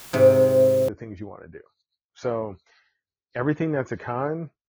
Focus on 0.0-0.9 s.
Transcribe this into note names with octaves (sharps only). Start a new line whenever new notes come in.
G#2 C3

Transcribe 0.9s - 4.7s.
the things you want to do. So everything that's a con,